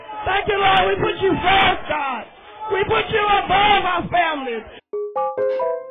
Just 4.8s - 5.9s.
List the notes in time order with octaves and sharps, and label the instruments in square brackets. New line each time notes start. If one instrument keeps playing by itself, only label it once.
[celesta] G#4
C5 G#5 D6
[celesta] G#4 [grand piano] C5
[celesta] B4 E5 B5